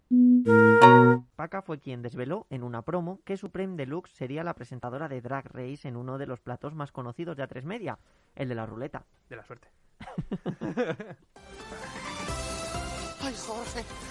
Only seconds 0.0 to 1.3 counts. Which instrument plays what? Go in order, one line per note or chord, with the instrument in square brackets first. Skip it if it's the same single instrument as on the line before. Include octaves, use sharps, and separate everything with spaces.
[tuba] B3
[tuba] A2 [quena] A#4
[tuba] B2 [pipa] F#3 A#5